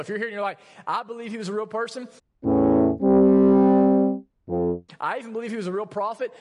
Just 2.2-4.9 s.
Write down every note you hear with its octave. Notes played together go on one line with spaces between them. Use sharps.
E2 A2 C#4
G3 C4
F2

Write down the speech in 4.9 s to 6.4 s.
I even believe he was a real prophet.